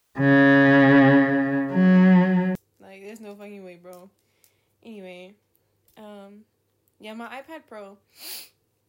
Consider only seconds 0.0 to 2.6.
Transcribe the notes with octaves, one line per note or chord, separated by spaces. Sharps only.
C#3
F#3